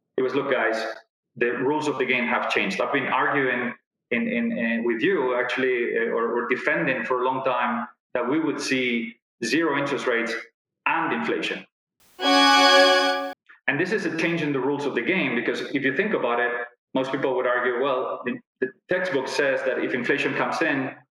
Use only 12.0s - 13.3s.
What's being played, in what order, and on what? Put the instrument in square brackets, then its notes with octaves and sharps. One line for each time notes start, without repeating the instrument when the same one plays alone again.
[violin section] C#4 F#4 G#5 D6 F#6 G#6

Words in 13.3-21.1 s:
And this is a change in the rules of the game because if you think about it, most people would argue, well, the, the textbook says that if inflation comes in,